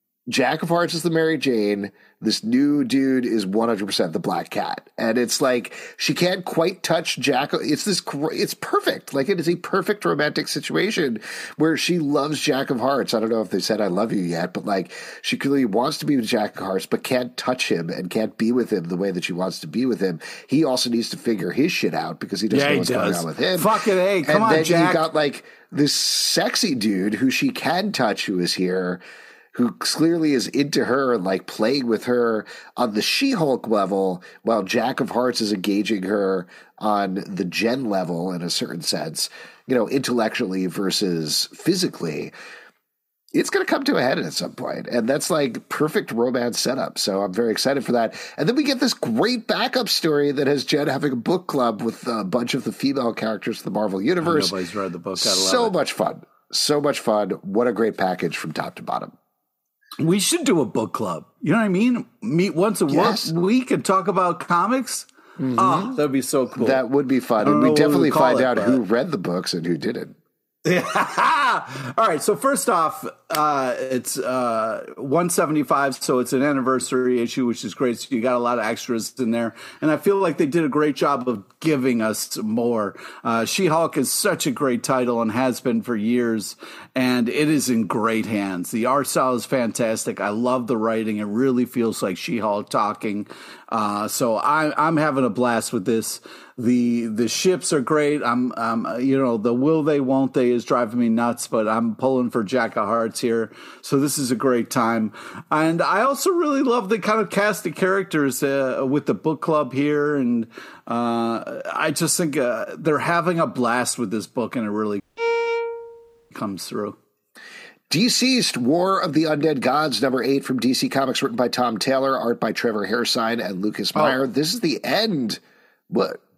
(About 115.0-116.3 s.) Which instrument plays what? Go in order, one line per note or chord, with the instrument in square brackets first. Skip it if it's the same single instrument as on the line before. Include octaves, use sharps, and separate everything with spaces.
[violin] A#4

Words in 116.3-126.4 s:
comes through. DCeased War of the Undead Gods, number eight from DC Comics, written by Tom Taylor, art by Trevor Hairsine and Lucas oh. Meyer. This is the end. What?